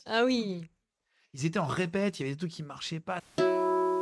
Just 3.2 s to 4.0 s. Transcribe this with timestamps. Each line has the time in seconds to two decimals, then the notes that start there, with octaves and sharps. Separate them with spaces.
3.38 F#3 E4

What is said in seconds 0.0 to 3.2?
Ah oui. Ils étaient en répète, il y avait des trucs qui marchaient pas.